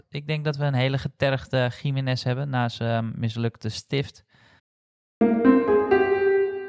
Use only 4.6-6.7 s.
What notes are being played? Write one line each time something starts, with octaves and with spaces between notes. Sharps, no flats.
A#3
C4
G#4
G4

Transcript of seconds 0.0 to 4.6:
Ik denk dat we een hele getergde Jiménez hebben na zijn eh, mislukte stift.